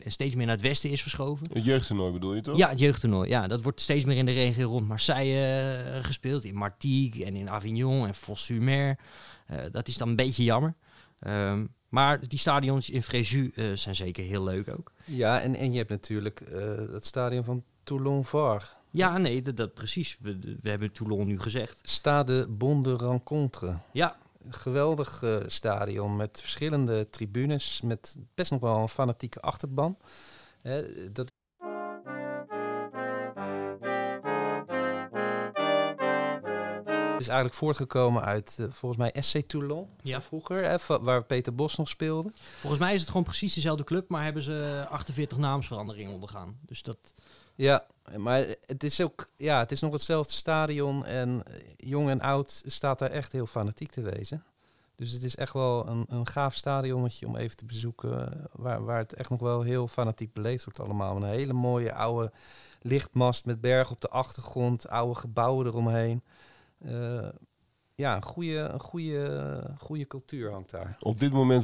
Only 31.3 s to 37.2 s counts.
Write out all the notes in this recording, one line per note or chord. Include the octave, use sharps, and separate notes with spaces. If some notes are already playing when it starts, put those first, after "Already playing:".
G#3 D4 F4
C3 G3 D4
A#2 G#3 D4 G#4
A#2 G#3 C4
G2 D3 G3
A#2 G3 C4 G4
D3 F3 G#3 D#4 G#4
G#2 F3 C4
A#2 G#3 C4
D#3 G3 D4 G4 D5
D3 G3 C4 G4 C5
G#2 F3 G#3 D4 G#4
D3 G#3 D#4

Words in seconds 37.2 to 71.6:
is eigenlijk voortgekomen uit, eh, volgens mij, SC Toulon Ja. vroeger, hè, waar Peter Bos nog speelde. volgens mij is het gewoon precies dezelfde club, maar hebben ze 48 naamsveranderingen ondergaan. Dus dat, Ja, maar het is ook, ja, het is nog hetzelfde stadion en eh, jong en oud staat daar echt heel fanatiek te wezen. Dus het is echt wel een, een gaaf stadionnetje om even te bezoeken, eh, waar, waar het echt nog wel heel fanatiek beleefd wordt allemaal. Een hele mooie oude lichtmast met bergen op de achtergrond, oude gebouwen eromheen. Eh, ja, een goede, een goede, goede cultuur hangt daar. Op dit moment